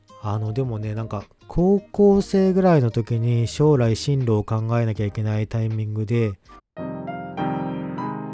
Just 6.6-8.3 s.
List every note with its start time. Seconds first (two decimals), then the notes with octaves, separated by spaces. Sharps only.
6.77 F2 C3 D#3 G3 D#5
7.07 F5
7.37 F2 C3 D#3 G3 G5
7.97 C3 D#3 G#3 B5